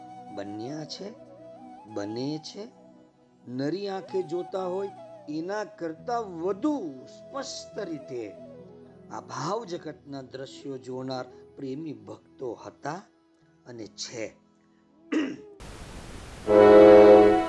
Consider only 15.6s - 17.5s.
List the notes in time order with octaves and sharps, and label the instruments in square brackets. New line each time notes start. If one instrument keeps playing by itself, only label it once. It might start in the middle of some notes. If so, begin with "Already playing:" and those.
[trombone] G#2 [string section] E4 F#4 A#4 [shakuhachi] C5